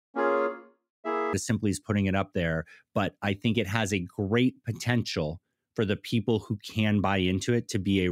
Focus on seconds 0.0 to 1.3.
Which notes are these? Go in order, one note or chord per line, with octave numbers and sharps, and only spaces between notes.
A#3 C#4 F4 G#4 C#5
A#3 E4 G#4 E5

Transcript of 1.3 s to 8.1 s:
as simply as putting it up there, but I think it has a great potential for the people who can buy into it to be a